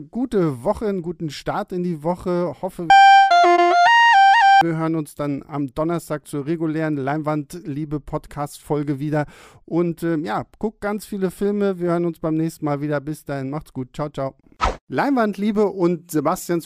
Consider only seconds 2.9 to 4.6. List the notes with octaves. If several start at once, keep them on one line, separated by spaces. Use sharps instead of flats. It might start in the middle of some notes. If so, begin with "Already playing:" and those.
Already playing: G5
F5
F4
F4
F5
A#5
G5
A#5
G5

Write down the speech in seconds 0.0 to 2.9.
gute Woche, einen guten Start in die Woche. Hoffe,